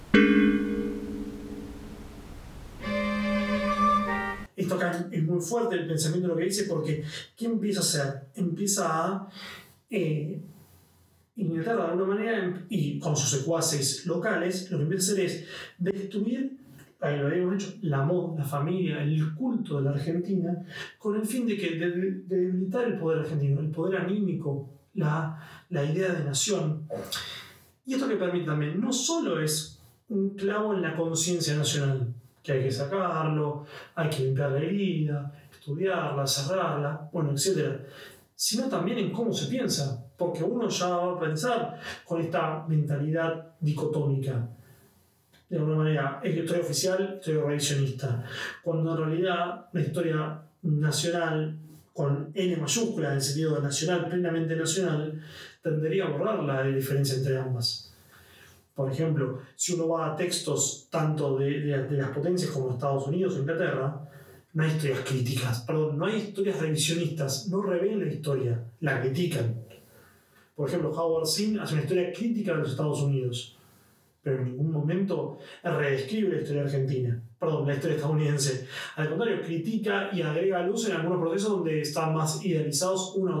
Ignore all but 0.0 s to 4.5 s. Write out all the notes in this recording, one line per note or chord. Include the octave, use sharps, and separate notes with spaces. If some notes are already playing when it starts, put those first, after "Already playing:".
G#3 A3 C#4 D4 G#4 A#4
G#3 C5 D5
D6
G#3 G4 A#4